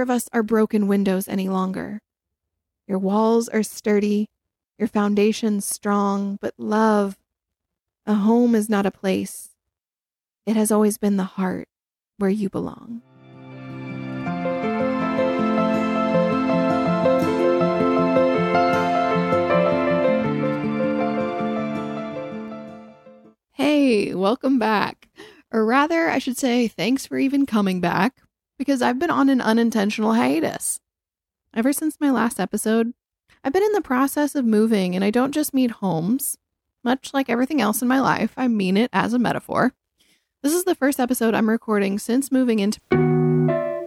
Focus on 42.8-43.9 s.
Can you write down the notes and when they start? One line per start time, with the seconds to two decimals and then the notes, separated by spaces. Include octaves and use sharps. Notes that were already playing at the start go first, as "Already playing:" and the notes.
42.92 D#3 B3 F#4
43.48 F4 D5 E5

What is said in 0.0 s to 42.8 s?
of us are broken windows any longer. Your walls are sturdy, your foundations strong, but love, a home is not a place. It has always been the heart where you belong. Welcome back. Or rather, I should say, thanks for even coming back, because I've been on an unintentional hiatus. Ever since my last episode, I've been in the process of moving, and I don't just mean homes. Much like everything else in my life, I mean it as a metaphor. This is the first episode I'm recording since moving into